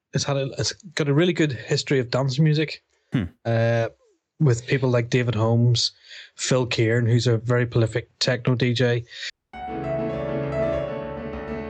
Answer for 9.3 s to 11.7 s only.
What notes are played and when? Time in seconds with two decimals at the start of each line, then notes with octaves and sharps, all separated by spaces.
9.53 D2 F#5
9.68 C#3 E3 A3
9.83 D2 E5
9.98 C#3 E3 A3
10.09 C#5
10.13 D2 D5
10.28 C#3 E3 A3
10.43 D2
10.52 E5
10.58 C#3 E3 A3 D5
10.72 D2 C#5
10.88 D3 A3
11.02 D2
11.17 D3 A3
11.33 D2
11.48 D3 A3